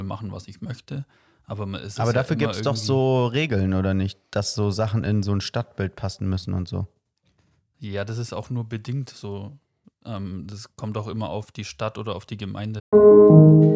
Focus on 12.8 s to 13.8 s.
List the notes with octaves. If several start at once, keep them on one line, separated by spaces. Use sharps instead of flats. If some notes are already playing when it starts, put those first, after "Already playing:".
G#3
D#4
D#3
G#3